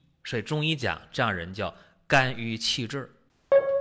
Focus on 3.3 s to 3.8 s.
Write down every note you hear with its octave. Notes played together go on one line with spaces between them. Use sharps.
C#5